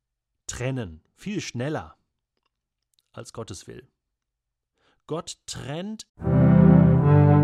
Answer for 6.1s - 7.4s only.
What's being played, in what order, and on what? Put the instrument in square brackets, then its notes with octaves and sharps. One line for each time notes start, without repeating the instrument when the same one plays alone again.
[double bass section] E2 C3 E3 G3
G2 D3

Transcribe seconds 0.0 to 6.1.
trennen, viel schneller, als Gottes will. Gott trennt